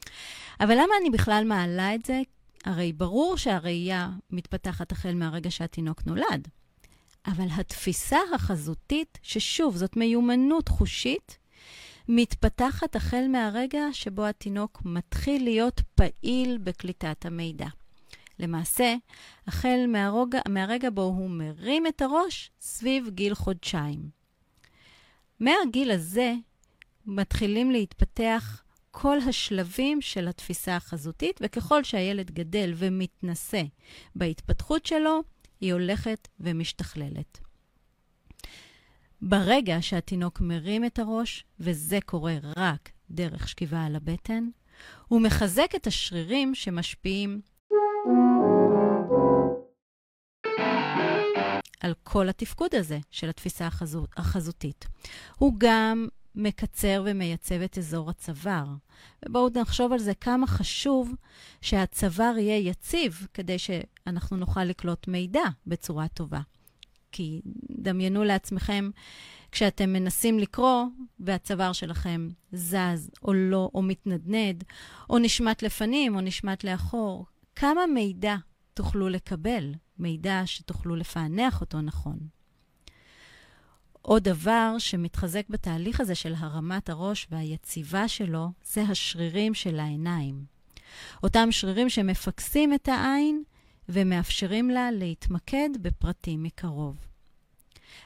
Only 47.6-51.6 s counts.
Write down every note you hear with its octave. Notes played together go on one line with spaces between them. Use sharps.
G#4
B3 F4 F#4
G#1 A2 F#3 C4 D#4 G#4
F2 D3 F3 G3 G#3
C#2 F#2 C4 B4
A4
G3 B3 C4 A4 B4 E5
D3 A#5
E3 E4 F#4 G#4 C5 D#5
G#4
G2 G3 D#4 G4 D5 F5